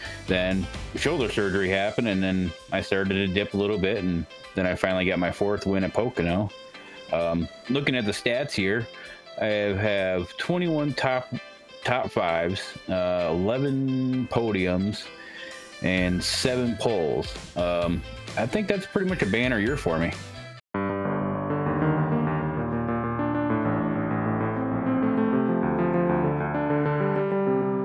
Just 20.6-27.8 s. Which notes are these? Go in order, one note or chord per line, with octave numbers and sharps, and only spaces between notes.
G2
G2
G1
G1
G1
D3
D#2
D#3
D#2
A#3
D#2
D#2
A#2
A#2
A#2
A#2
D4
D4
A2
A1
A1
A1
A1
A2
A2
C4
A#1
C4
A3
A3
C3
F3
D2
F3
F3
D2
D3
D2
D4
D3
D3
G3
G3
G3
C3
C3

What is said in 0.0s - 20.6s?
then shoulder surgery happened, and then I started to dip a little bit, and then I finally got my fourth win at Pocono. Um, looking at the stats here, I have 21 top top fives, uh, 11 podiums, and seven poles. Um, I think that's pretty much a banner year for me.